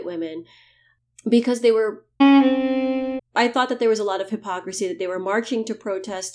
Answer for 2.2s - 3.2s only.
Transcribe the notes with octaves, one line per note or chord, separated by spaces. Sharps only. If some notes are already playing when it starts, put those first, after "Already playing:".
Already playing: C#4
C4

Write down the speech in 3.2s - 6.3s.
I thought that there was a lot of hypocrisy that they were marching to protest